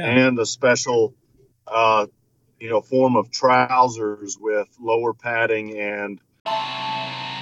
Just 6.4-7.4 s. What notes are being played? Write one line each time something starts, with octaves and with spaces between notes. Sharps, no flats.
C3 F#3 E5 A5 C6